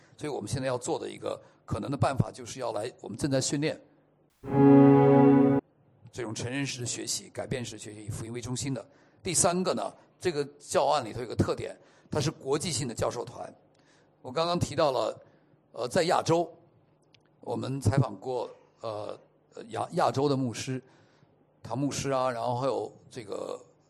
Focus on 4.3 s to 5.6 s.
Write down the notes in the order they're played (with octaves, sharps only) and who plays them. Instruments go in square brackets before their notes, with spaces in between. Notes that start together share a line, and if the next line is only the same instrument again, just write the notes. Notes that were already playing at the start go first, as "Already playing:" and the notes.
[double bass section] C#3 B3